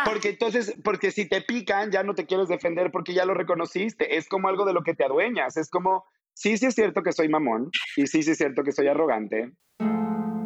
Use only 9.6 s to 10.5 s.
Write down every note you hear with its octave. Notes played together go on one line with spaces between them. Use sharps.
G#2 F3 G#3 A3